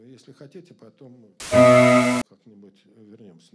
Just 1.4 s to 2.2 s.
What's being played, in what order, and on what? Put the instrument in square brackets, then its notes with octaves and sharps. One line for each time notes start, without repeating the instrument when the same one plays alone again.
[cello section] B2 E5 [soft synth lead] D#5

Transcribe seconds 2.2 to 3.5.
как-нибудь вернемся.